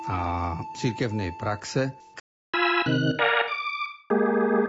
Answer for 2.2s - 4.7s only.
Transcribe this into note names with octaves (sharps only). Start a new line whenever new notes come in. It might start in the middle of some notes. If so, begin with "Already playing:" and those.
F4 G#5 B5 E6
C3 D#3 F#6
A#4 D5 F5 F#5 G#5 A#5
D6
G#3 A#3 G4 G#4